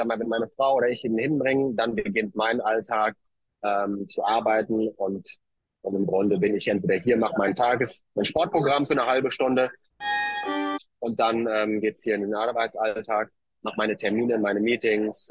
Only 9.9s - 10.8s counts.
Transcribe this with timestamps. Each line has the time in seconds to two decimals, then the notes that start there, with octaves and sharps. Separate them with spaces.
10.02 G#5 A#6
10.46 D4 G4